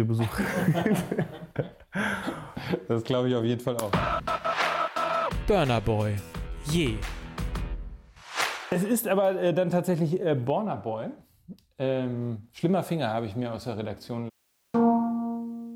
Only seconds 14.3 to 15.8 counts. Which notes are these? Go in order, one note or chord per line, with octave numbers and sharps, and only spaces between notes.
A#3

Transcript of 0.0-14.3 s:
Besuch. das glaube ich auf jeden Fall auch. Burner Boy. Je. Es ist aber äh, dann tatsächlich äh, Borner Boy. Ähm, schlimmer Finger habe ich mir aus der Redaktion